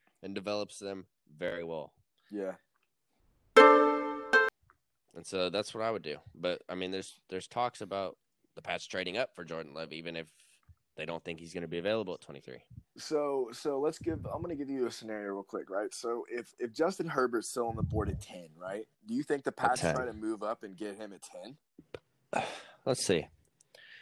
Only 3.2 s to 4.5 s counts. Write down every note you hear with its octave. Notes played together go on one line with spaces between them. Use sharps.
D4 A4 C5
A4 C5